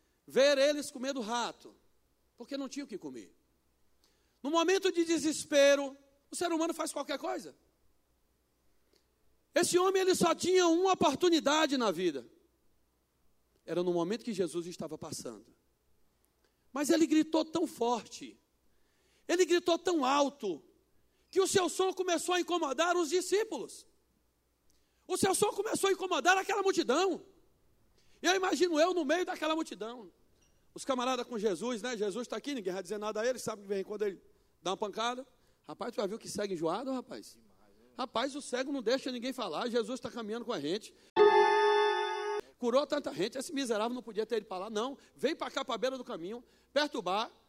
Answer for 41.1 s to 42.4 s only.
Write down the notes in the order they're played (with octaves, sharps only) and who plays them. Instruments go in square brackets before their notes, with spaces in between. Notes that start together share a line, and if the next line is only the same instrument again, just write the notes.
[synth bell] F#4 G#4 [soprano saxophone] A5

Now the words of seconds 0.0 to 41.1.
ver eles comendo rato, porque não tinham o que comer. No momento de desespero, o ser humano faz qualquer coisa. Esse homem ele só tinha uma oportunidade na vida. Era no momento que Jesus estava passando. Mas ele gritou tão forte ele gritou tão alto que o seu som começou a incomodar os discípulos. O seu som começou a incomodar aquela multidão. E eu imagino eu no meio daquela multidão. Os camaradas com Jesus, né? Jesus está aqui, ninguém vai dizer nada a ele, sabe que vem quando ele dá uma pancada. Rapaz, tu já viu que segue enjoado, rapaz? Rapaz, o cego não deixa ninguém falar. Jesus está caminhando com a gente,